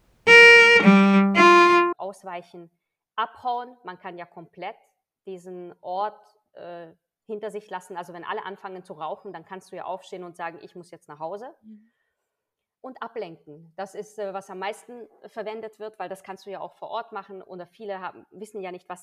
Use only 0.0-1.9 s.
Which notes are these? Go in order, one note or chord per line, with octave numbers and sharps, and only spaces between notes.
A#4
G3
F4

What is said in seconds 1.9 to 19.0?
ausweichen, abhauen. Man kann ja komplett diesen Ort äh, hinter sich lassen. Also wenn alle anfangen zu rauchen, dann kannst du ja aufstehen und sagen, ich muss jetzt nach Hause. Mhm. Und ablenken. Das ist, äh, was am meisten verwendet wird, weil das kannst du ja auch vor Ort machen. Oder viele haben, wissen ja nicht, was